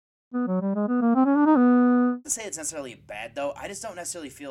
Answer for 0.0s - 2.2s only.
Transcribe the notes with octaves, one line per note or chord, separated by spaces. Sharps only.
B3
F#3
G3
G#3
B3
A#3
C4
C#4
D4
D#4
B3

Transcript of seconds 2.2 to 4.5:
to say it's necessarily bad though. I just don't necessarily feel